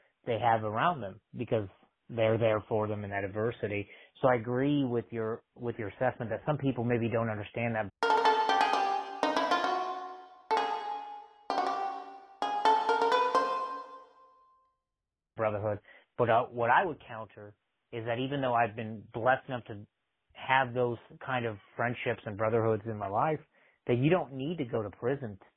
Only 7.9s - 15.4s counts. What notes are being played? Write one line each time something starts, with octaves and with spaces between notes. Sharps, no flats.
A#4
A4
A#4
A4
G4
G#4
G4
D#4
E4
F4
F#4
A4
G#4
G4
F#4
G4
G#4
A4
A#4
A#4
B4
C5